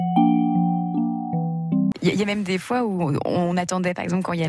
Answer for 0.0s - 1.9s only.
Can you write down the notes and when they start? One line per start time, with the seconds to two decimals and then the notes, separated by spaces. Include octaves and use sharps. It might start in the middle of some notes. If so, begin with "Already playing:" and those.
Already playing: F3 F#5
0.16 A#3 D4 G5
0.55 F3
0.94 A#3 D4
1.33 E3
1.72 G3 C4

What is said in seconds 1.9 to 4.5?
Il y, a- même des fois où on attendait, par exemple, quand il y a